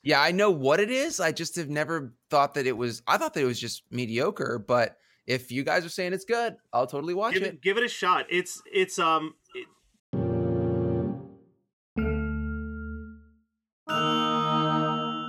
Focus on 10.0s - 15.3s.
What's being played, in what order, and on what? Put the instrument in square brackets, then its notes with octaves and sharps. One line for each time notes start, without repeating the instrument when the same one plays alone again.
[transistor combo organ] F2 A#2 C#3 G3
[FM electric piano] D2 A3 F6
[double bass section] D#3 A#3 [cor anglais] D#4 [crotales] E6 F#6 F7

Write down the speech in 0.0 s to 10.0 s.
yeah i know what it is i just have never thought that it was i thought that it was just mediocre but if you guys are saying it's good i'll totally watch Give it it, give it a shot. It's it's um, it,